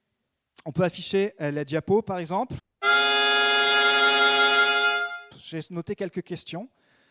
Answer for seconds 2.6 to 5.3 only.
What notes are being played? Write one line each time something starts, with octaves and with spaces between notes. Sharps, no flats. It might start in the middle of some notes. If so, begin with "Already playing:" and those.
G#4 F5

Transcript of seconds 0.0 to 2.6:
On peut afficher euh, la diapo, par exemple.